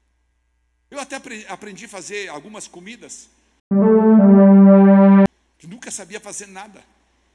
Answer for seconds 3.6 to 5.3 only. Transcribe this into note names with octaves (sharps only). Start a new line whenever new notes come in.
G3
A3
G3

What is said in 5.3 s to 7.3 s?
que nunca sabia fazer nada.